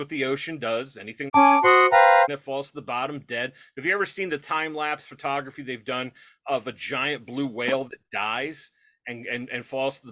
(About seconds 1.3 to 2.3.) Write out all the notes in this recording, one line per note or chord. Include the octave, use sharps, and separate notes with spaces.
C#4 G#5 A5 D6
F#4 C5 F#5 C6 D#6
B4 C5 F5 G5 A#5